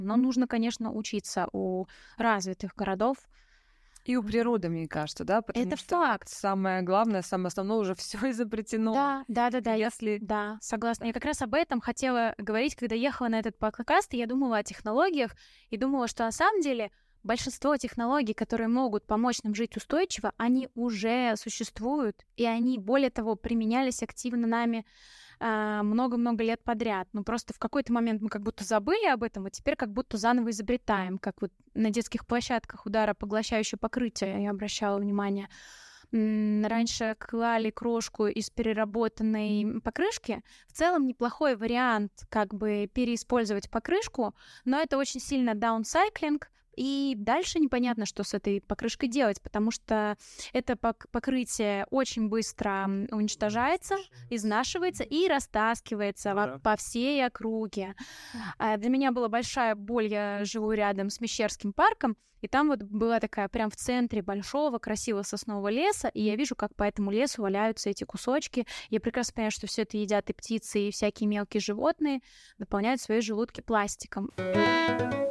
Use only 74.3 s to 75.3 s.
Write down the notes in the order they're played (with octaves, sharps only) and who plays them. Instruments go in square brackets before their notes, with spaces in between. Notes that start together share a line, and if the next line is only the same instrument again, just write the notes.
[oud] F#3
[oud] G#3 [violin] E4
[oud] B3
B3
B3
C#4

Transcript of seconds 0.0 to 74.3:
Но нужно, конечно, учиться у развитых городов и у природы, мне кажется, да? Потому это что факт. Самое главное, самое основное уже все изобретено. Да, да, да, да. Если... Да, согласна. Я как раз об этом хотела говорить, когда ехала на этот подкаст, и я думала о технологиях, и думала, что на самом деле большинство технологий, которые могут помочь нам жить устойчиво, они уже существуют, и они, более того, применялись активно нами много-много лет подряд. Ну, просто в какой-то момент мы как будто забыли об этом, и теперь как будто заново изобретаем, как вот на детских площадках удара поглощающее покрытие, я обращала внимание. Раньше клали крошку из переработанной покрышки. В целом неплохой вариант как бы переиспользовать покрышку, но это очень сильно даунсайклинг, и дальше непонятно, что с этой покрышкой делать, потому что это покрытие очень быстро уничтожается, изнашивается и растаскивается да. по всей округе. А для меня была большая боль, я живу рядом с Мещерским парком, и там вот была такая прям в центре большого красивого соснового леса, и я вижу, как по этому лесу валяются эти кусочки. Я прекрасно понимаю, что все это едят и птицы, и всякие мелкие животные, наполняют свои желудки пластиком.